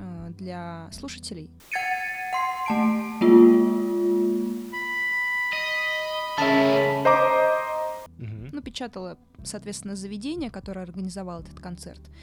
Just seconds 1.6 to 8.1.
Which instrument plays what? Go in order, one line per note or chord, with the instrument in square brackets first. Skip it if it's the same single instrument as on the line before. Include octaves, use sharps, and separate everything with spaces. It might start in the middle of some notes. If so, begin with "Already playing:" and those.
[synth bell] F#5 G#6 A6 C#7 D#7
F#5 C6 C7
A3 A5 D7
G#3 A#3 F4
[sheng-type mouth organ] B5
[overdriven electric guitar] D#5
[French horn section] C#3 C#4 [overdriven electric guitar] A3 A#4 [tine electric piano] E5 A5
[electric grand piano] C5 D#5 A#5 D6